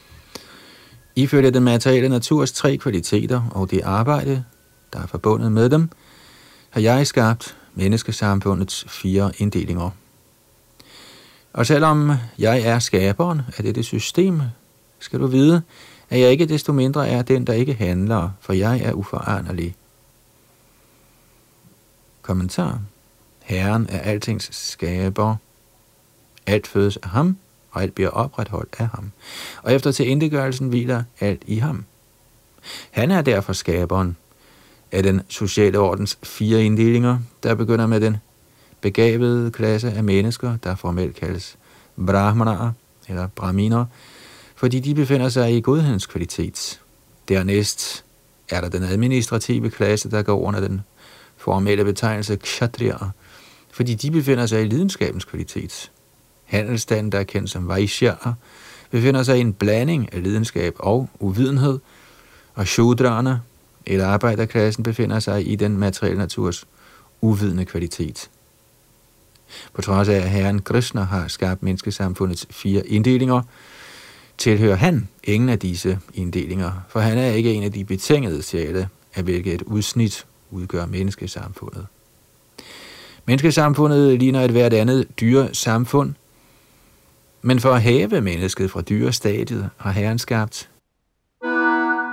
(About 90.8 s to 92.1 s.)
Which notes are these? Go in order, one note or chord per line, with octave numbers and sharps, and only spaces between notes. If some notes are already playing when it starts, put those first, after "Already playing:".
B3 E4 B4 A#5 D6 F#6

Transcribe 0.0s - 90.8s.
Ifølge den materielle naturs tre kvaliteter og det arbejde, der er forbundet med dem, har jeg skabt menneskesamfundets fire inddelinger. Og selvom jeg er skaberen af dette system, skal du vide, at jeg ikke desto mindre er den, der ikke handler, for jeg er uforanderlig. Kommentar. Herren er altings skaber. Alt fødes af ham, og alt bliver opretholdt af ham. Og efter tilindegørelsen hviler alt i ham. Han er derfor skaberen af den sociale ordens fire inddelinger, der begynder med den begavede klasse af mennesker, der formelt kaldes brahmanaer eller brahminer, fordi de befinder sig i godhedens kvalitet. Dernæst er der den administrative klasse, der går under den formelle betegnelse kshatriya, fordi de befinder sig i lidenskabens kvalitet. Handelsstanden, der er kendt som Vaishya, befinder sig i en blanding af lidenskab og uvidenhed, og Shudrana, eller arbejderklassen, befinder sig i den materielle naturs uvidende kvalitet. På trods af, at herren Krishna har skabt menneskesamfundets fire inddelinger, tilhører han ingen af disse inddelinger, for han er ikke en af de betingede sjæle, af hvilket et udsnit udgør menneskesamfundet. Menneskesamfundet ligner et hvert andet dyre samfund, men for at have mennesket fra dyrestadiet har Herren skabt